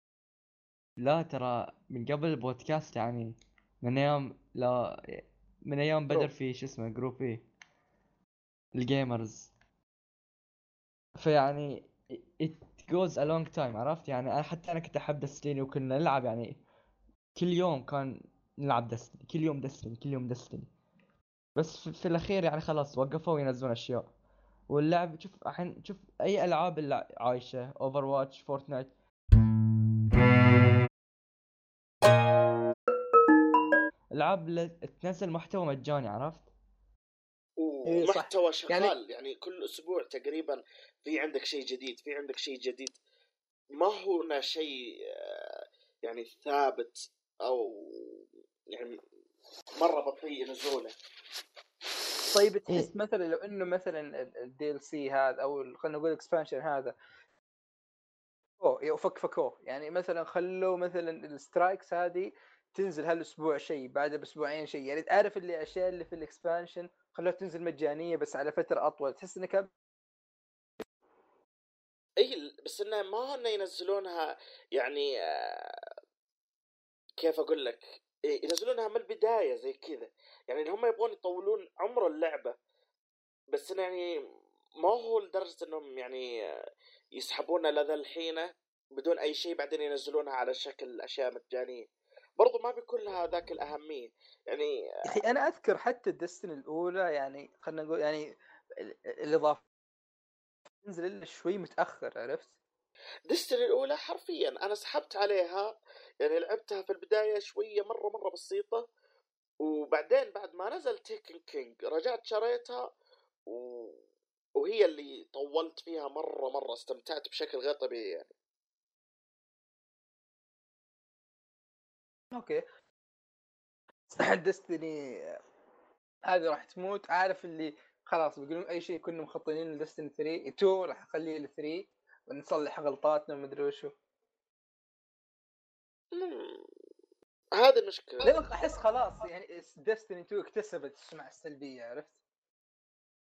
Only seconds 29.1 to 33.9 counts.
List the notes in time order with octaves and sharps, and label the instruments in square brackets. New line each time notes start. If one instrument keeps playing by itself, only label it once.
[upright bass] A2
[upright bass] G#2 [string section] B2
[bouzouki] A#2 C4 D#5 G#5
[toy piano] B4
A#4
D#4
B5
D5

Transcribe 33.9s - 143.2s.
العاب اللي تنزل محتوى مجاني عرفت إيه صح. ومحتوى شغال يعني- يعني... كل أسبوع تقريبا في عندك شيء جديد في عندك شيء جديد ما هو شيء آه، يعني ثابت أو يعني مرة بطيء نزوله طيب إيه. تحس مثلا لو إنه مثلا ال DLC هذا أو خلينا نقول ال expansion هذا فكفكوه يعني مثلا خلوا مثلا ال strikes هذه تنزل هالأسبوع شيء بعد بأسبوعين شيء. يعني تعرف اللي الاشياء اللي في ال expansion خلوها تنزل مجانية بس على فترة أطول. تحس إنك إي بس انه ما انه ينزلونها يعني آه، كيف أقول لك؟ ينزلونها من البداية زي كذا. يعني هم يبغون يطولون عمر اللعبة بس إنه يعني ما هو لدرجة إنهم يعني آه، يسحبونها لذا الحين بدون أي شيء بعدين ينزلونها على شكل أشياء مجانية. برضو ما بيكون لها ذاك الأهمية. يعني يا أخي أنا أذكر حتى الدستن الأولى يعني خلينا نقول يعني ال- الإضافة تنزل إلا شوي متأخر عرفت؟ Destiny الأولى حرفيا أنا سحبت عليها. يعني لعبتها في البداية شوية مرة مرة بسيطة. وبعدين بعد ما نزل Taken King رجعت شريتها. و... وهي اللي طولت فيها مرة مرة استمتعت بشكل غير طبيعي يعني. okay. دستني هذه راح تموت. عارف اللي خلاص بيقولون أي شيء كنا مخططين لدستني 3 2 راح أخليه ل 3 ونصلح غلطاتنا ومدري وشو. مم. هذه المشكلة لأن أحس خلاص يعني دستني 2 اكتسبت السمعة السلبية عرفت؟